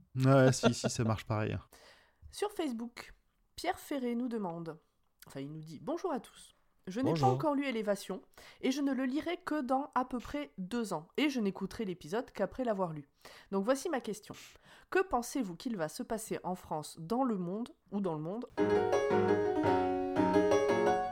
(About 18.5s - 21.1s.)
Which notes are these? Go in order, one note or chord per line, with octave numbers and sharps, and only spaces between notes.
G#2 F#3 D#4 G#4
G#4
F#4 A#4
G#4 C#5
G#2 F#3 F#4 A#4
D#4 G#4
F#4
D#4
F#2 F#3 C#4 F#4
F#2 F#3 D#4
D#4 G#4
G#4 C#5
A#2 F#3 G#4 C#5
C#5 F#5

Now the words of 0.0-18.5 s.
hein. Ouais, si, si, ça marche pareil. hein. Sur Facebook, Pierre Ferré nous demande, enfin il nous dit Bonjour à tous. Je n'ai pas encore lu Élévation et je ne le lirai que dans à peu près deux ans et je n'écouterai l'épisode qu'après l'avoir lu. Donc voici ma question. Que pensez-vous qu'il va se passer en France, dans le monde ou dans le monde,